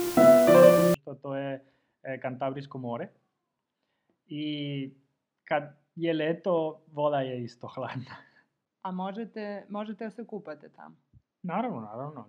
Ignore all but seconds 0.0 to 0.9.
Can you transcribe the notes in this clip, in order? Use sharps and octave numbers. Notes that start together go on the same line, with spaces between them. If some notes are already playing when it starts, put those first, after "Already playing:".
Already playing: F4
B3 E5
F3 D5
C5
D5
F3